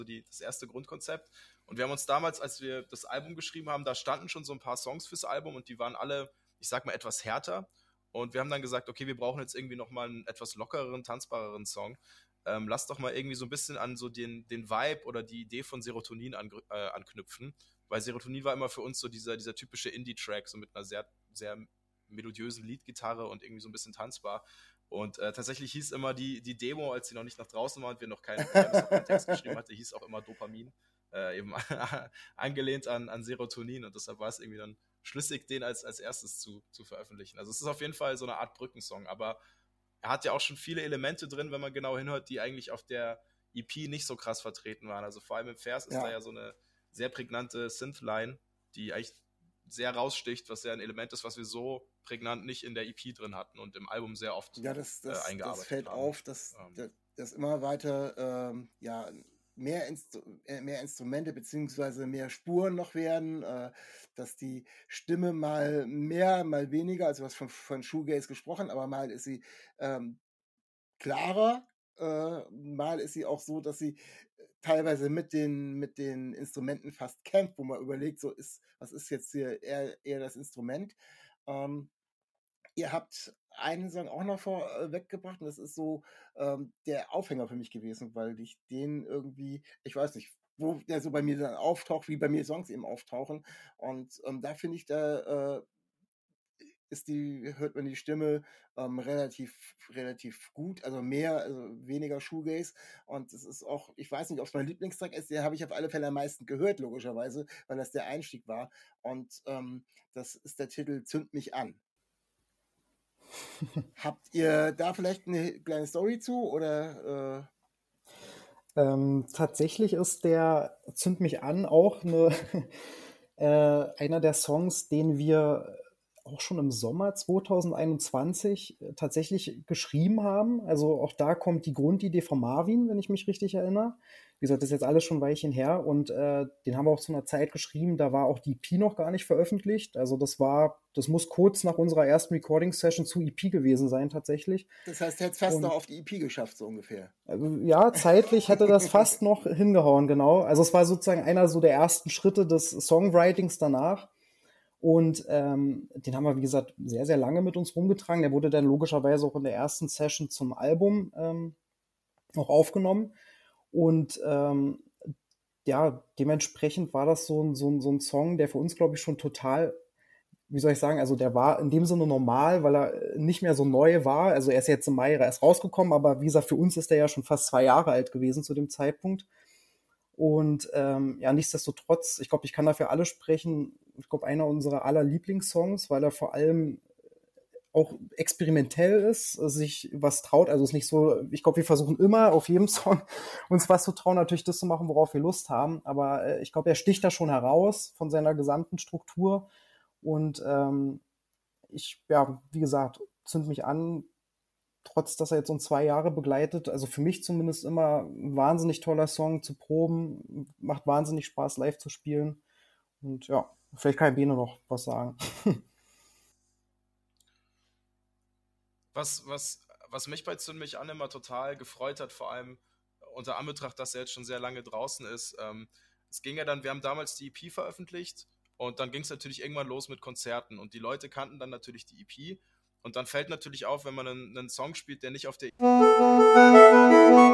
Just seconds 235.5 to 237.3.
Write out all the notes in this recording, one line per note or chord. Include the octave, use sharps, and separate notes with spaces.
B3
A4
B3
A4
B3 F#5
A4 E5
B3 B4
E4 A4 B5
B3
C#6